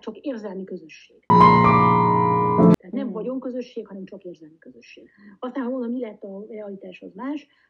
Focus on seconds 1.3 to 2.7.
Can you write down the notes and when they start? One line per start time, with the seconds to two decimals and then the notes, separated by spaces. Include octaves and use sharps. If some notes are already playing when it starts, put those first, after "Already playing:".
Already playing: A#2 F3 G#3 A#5 B5
1.41 C6
1.64 D6
2.58 D3 F3 A3